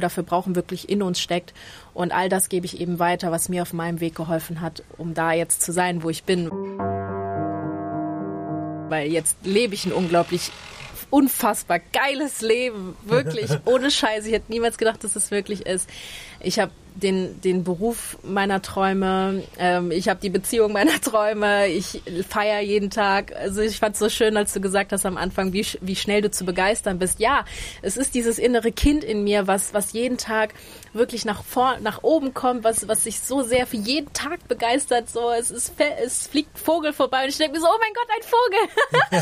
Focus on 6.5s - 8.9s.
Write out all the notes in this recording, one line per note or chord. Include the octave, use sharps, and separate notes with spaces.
G3
G2
G3
D#3
D#3
D#3
G3
D#3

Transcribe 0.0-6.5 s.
dafür brauchen, wirklich in uns steckt. Und all das gebe ich eben weiter, was mir auf meinem Weg geholfen hat, um da jetzt zu sein, wo ich bin,